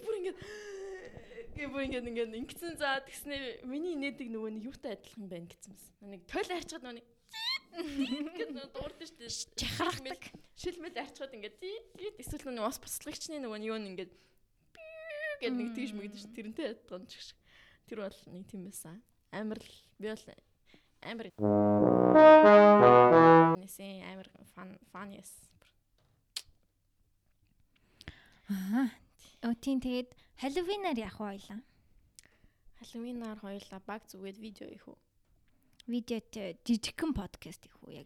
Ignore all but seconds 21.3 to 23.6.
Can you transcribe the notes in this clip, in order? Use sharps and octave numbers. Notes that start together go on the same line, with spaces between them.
G#2
B1
D#4
G#3
B2
E3